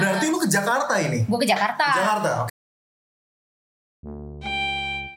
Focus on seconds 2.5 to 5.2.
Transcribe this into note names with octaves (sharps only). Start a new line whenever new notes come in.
D2
C#2 G5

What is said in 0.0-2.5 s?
Berarti lu ke Jakarta ini? gue ke Jakarta Ke Jakarta, oke.